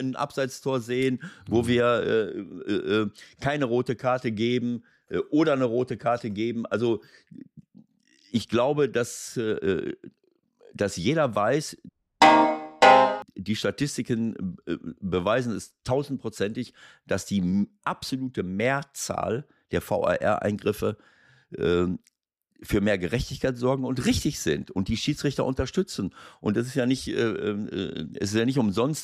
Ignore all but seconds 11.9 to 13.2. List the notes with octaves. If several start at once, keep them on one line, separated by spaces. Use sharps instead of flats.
C3 D#3 A#3
C3 G#3 C4